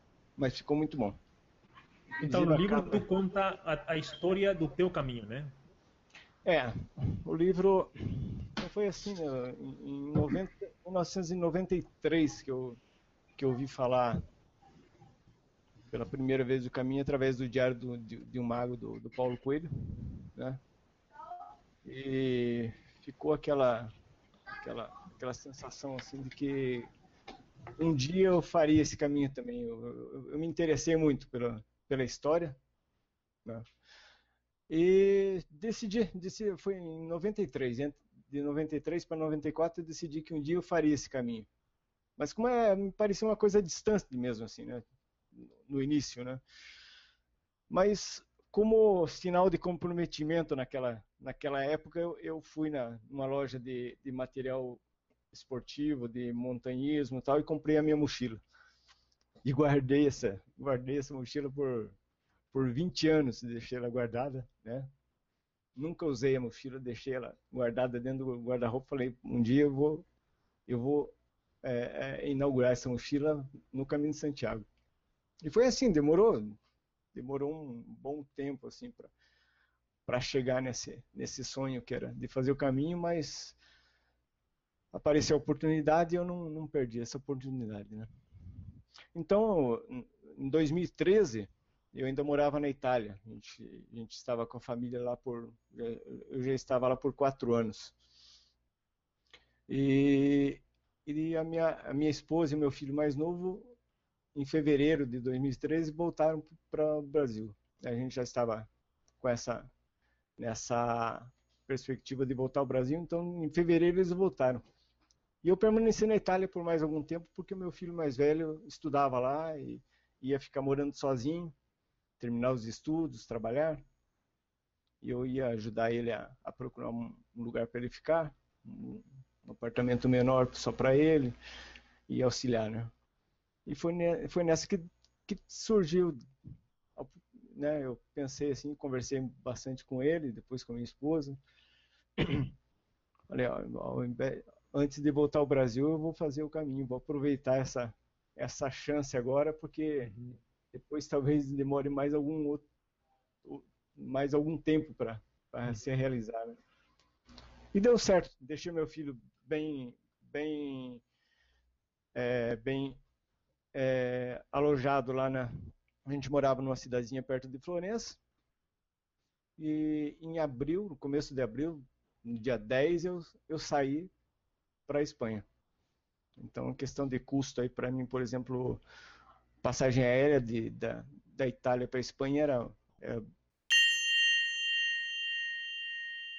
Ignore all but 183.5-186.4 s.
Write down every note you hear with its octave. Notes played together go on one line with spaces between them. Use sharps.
A#6 F7 G7